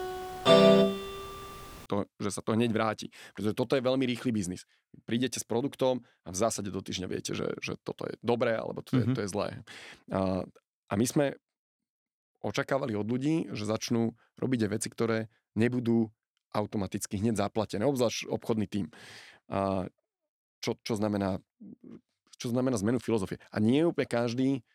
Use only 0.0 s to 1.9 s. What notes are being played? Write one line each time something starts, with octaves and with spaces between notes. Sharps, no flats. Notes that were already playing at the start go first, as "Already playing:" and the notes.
Already playing: F#4
C3 E3 G3 G4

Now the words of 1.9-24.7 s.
to, že sa to hneď vráti. Pretože toto je veľmi rýchly biznis. Prídete s produktom a v zásade do týždňa viete, že, že toto je dobré, alebo to je, mm-hmm. to je zlé. Uh, a my sme očakávali od ľudí, že začnú robiť aj veci, ktoré nebudú automaticky hneď zaplatené, obzvlášť obchodný tím. A čo, čo, znamená, čo znamená zmenu filozofie. A nie úplne každý